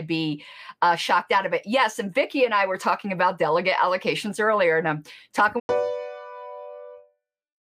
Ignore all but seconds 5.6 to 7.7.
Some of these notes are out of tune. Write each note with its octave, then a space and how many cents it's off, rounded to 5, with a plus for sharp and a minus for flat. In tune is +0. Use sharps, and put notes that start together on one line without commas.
B4 +0 D5 +0 F#5 +0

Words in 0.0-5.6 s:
be uh, shocked out of it. Yes, and Vicky and I were talking about delegate allocations earlier, and I'm talking